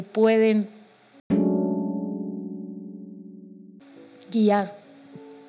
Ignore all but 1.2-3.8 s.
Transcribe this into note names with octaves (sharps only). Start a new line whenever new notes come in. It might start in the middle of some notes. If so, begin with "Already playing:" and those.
F#3 G#3 A3 C#4 D4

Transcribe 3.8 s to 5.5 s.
guiar